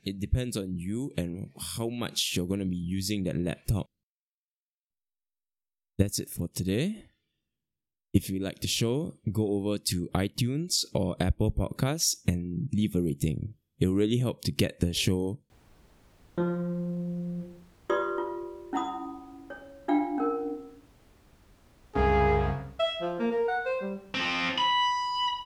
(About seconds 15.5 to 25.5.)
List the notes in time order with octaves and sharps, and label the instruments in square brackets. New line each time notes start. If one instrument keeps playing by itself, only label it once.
[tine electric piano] F3
[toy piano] F4 G4 B4 D5 C6 D#6
F4
C#4 E4 F#5 B5 D#6
C#5
D4 F4 F5 G5
C#4 A#4
[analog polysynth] C2 F#2 C#3 [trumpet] G#4
[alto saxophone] E5
F3
A#3
A#4
F#5
C5
G3
[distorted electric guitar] F3 C4
B5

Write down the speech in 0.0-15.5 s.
it depends on you and how much you're going to be using that laptop. That's it for today. If you like the show, go over to iTunes or Apple Podcasts and leave a rating. It will really help to get the show